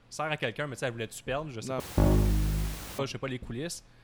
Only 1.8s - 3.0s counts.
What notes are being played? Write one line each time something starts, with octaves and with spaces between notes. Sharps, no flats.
G#1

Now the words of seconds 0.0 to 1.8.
Sert à quelqu'un, mais tu sais, elle voulait-tu perdre, je sais Non.